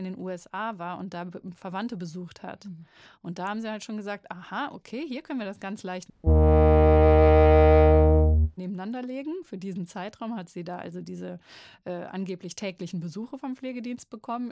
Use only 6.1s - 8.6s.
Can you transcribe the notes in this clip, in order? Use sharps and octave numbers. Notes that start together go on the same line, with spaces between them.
D#2 D#3